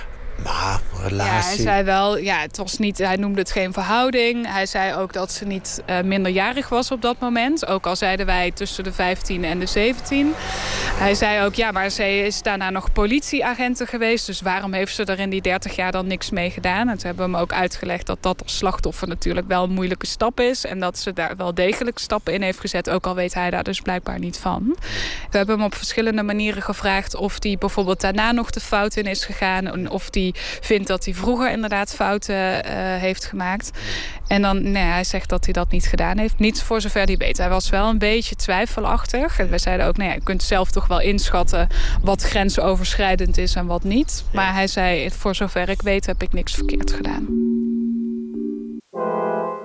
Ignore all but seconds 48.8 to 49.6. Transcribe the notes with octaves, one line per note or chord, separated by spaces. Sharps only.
F3 G#3 A3 G4 B4 C5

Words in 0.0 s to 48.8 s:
Maar. Ja, hij zei wel, ja, het was niet, hij noemde het geen verhouding. Hij zei ook dat ze niet uh, minderjarig was op dat moment. Ook al zeiden wij tussen de 15 en de 17. Hij zei ook, ja, maar ze is daarna nog politieagenten geweest. Dus waarom heeft ze er in die 30 jaar dan niks mee gedaan? En toen hebben we hem ook uitgelegd dat dat als slachtoffer natuurlijk wel een moeilijke stap is. En dat ze daar wel degelijk stappen in heeft gezet. Ook al weet hij daar dus blijkbaar niet van. We hebben hem op verschillende manieren gevraagd of hij bijvoorbeeld daarna nog de fout in is gegaan. Of die vindt dat hij vroeger inderdaad fouten uh, heeft gemaakt. En dan, nee, hij zegt dat hij dat niet gedaan heeft. Niet voor zover hij weet. Hij was wel een beetje twijfelachtig. En wij zeiden ook, nou ja, je kunt zelf toch wel inschatten wat grensoverschrijdend is en wat niet. Maar hij zei, voor zover ik weet heb ik niks verkeerd gedaan.